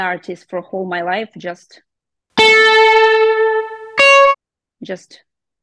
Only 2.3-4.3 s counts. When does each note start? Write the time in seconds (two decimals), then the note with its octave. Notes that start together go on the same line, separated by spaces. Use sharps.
2.39 A4
4.00 C#5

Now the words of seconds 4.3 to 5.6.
just